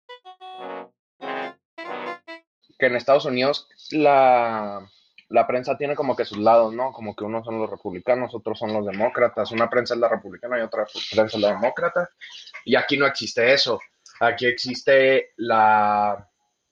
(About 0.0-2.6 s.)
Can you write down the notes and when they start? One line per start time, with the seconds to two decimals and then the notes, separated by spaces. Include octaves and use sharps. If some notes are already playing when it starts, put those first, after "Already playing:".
0.09 B4
0.25 F#4
0.41 F#4
0.57 B2 F#3 A#3 C#4
1.21 F#2 C#3 E3 G#3 C4 F#4
1.42 F4
1.78 E4
1.85 G2 D#3 F#3 B3 F4
2.06 F4
2.28 E4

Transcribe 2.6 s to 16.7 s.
que en Estados Unidos la, la prensa tiene como que sus lados, ¿no? Como que unos son los republicanos, otros son los demócratas. Una prensa es la republicana y otra prensa es la demócrata. Y aquí no existe eso. Aquí existe la,